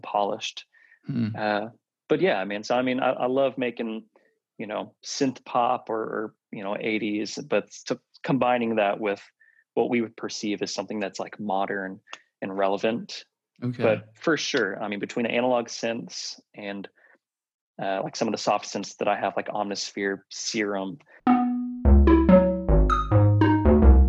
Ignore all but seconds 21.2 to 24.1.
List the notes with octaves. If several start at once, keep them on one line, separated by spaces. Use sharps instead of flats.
B3
C#2
E4
F#3
G#1
D#6
G#2
D#4
D2
C2